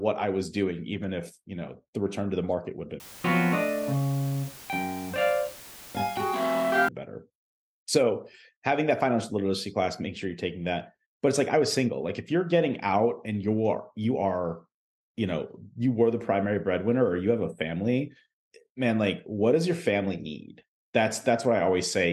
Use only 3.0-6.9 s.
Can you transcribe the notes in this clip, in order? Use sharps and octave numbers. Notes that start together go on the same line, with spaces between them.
F3 F#3 B3 C4 F4 F#4
A3 D4 D#5
C#3
F#2 G5
C5 D5 F5
F5 G#5
F#4 G#4 G5
A3 C4 E5
G4 F5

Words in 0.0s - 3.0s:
what I was doing, even if you know the return to the market would have